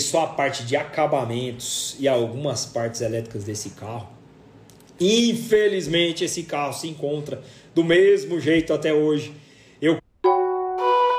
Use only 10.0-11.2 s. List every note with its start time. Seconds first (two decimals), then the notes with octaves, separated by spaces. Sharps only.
10.24 F#4 C#5 G5 B5
10.80 B4